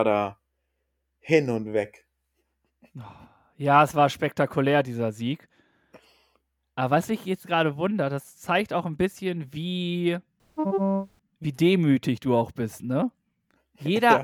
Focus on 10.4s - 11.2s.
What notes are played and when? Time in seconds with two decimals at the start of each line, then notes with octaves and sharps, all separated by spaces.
10.58 D#4
10.65 G3
10.72 G4
10.79 G3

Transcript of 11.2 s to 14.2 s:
wie demütig du auch bist, ne? Jeder Ja.